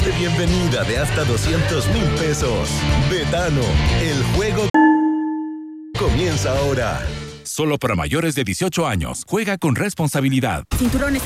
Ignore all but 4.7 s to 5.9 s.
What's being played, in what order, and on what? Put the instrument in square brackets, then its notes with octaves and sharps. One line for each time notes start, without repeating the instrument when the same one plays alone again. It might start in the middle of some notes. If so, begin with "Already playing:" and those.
[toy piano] D#4